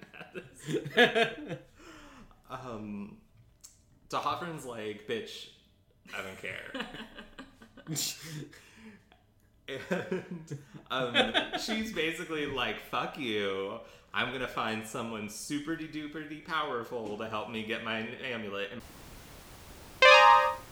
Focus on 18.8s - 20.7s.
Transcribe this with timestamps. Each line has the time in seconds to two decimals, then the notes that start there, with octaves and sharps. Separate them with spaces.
20.02 C5
20.05 D5
20.08 D#6
20.11 G#5
20.14 A#5